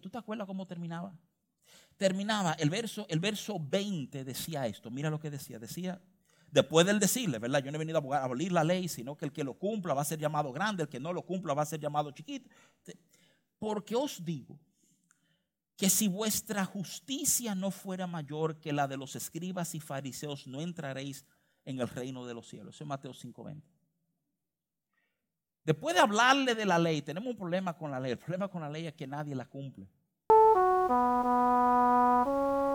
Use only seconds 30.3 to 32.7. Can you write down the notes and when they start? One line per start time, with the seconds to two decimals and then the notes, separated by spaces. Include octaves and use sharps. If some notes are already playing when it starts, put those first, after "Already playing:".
Already playing: A4
30.55 F#4
30.89 B3
31.24 B3
32.26 C#4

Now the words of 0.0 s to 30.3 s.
¿Tú te acuerdas cómo terminaba? Terminaba, el verso, el verso 20 decía esto, mira lo que decía, decía, después del decirle, ¿verdad? Yo no he venido a abolir la ley, sino que el que lo cumpla va a ser llamado grande, el que no lo cumpla va a ser llamado chiquito. Porque os digo que si vuestra justicia no fuera mayor que la de los escribas y fariseos, no entraréis en el reino de los cielos. Eso es Mateo 5:20. Después de hablarle de la ley, tenemos un problema con la ley. El problema con la ley es que nadie la cumple.